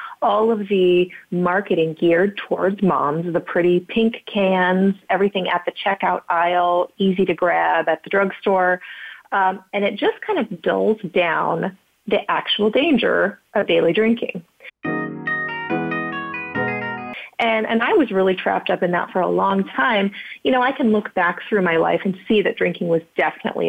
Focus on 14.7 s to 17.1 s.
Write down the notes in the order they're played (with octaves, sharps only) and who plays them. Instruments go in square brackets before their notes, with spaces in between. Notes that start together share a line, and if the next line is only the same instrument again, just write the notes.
[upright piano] D#3 F#3 A#3 C#4 G#4 [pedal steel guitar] D#5
[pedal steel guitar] D#5
A#4
[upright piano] E3 G#3 B3 [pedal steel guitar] B4
[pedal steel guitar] D#5
C#5
B4
[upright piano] B2 G#3 B3 [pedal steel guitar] A#4
[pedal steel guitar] G#4
A#4
G#4